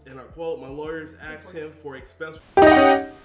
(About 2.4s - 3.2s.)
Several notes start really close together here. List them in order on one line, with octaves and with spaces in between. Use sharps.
G4 D#4 D#5 F#5 C#4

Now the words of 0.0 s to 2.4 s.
and I quote, My lawyers asked him for expense